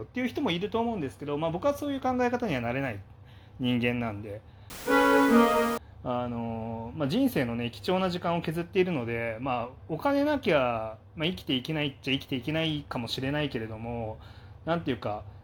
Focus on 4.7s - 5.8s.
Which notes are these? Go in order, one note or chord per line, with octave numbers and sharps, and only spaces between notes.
C#4 A4 B4
A#3 D#5